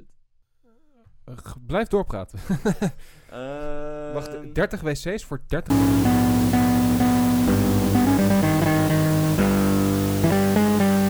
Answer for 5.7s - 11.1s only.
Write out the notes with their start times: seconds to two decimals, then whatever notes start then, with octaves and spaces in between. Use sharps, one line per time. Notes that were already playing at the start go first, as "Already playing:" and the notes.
Already playing: A#1 G#2 C#4
6.05 B3
6.53 B3
7.00 B3
7.47 G#1 G2
7.95 B3
8.07 C#4
8.19 G3
8.30 G3
8.43 D#3
8.62 E3
8.66 D#3
8.90 D#3
9.38 G1 G2
10.24 E3
10.32 G3
10.56 G#3
10.80 G3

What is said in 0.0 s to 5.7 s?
het? Eh, blijf doorpraten. Ehm, Wacht, 30 wc's voor